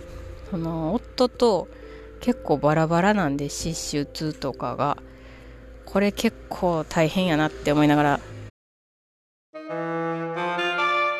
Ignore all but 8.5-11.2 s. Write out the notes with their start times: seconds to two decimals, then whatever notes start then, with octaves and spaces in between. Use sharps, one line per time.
9.54 D#4
9.69 E3
10.36 F3
10.58 F4
10.78 D5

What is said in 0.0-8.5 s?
その、夫と結構バラバラなんで支出とかが。これ結構大変やなって思いながら